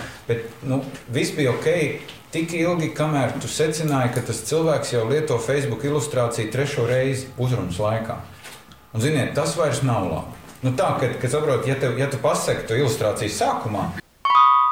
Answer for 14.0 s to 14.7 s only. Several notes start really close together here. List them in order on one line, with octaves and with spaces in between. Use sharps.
C#6 B5 D#6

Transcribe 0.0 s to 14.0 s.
Bet nu, viss bija ok tik ilgi, kamēr tu secināji, ka tas cilvēks jau lieto Facebook ilustrāciju trešo reizi uzrunas laikā. Un, ziniet, tas vairs nav labi. Nu tā, kad, kad saproti, ja, tev, ja tu pasaki to ilustrāciju sākumā,